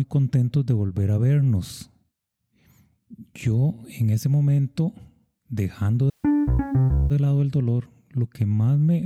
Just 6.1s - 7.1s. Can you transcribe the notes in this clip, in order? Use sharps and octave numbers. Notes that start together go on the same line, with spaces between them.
D4
B1
C#4
C3
C#2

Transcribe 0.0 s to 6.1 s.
contentos de volver a vernos yo en ese momento, dejando